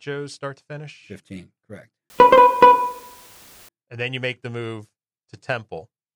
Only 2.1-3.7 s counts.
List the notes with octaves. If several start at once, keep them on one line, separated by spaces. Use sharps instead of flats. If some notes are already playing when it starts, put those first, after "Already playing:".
B4
C5
B4
B4